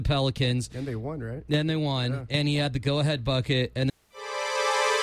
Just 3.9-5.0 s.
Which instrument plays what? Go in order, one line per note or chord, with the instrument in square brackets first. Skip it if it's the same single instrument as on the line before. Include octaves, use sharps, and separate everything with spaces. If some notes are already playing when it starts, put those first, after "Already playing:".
[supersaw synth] G#4 A4 C5 D5 B5 D6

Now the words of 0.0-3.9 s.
Pelicans. And they won, right? Then they won, Yeah. and he had the go-ahead bucket, and